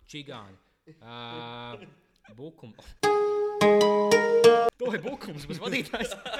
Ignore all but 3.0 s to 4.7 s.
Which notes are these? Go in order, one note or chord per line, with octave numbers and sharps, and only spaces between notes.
G#4
G#3
B5
A#4
A#3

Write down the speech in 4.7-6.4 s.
To ir bukums, būs vadītājs.